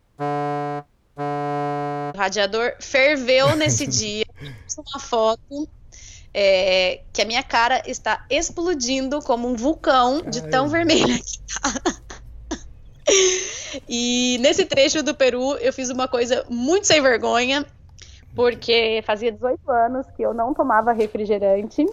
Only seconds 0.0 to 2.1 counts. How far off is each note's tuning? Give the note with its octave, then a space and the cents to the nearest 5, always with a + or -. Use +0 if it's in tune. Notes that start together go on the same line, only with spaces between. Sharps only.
D3 -20
D3 -25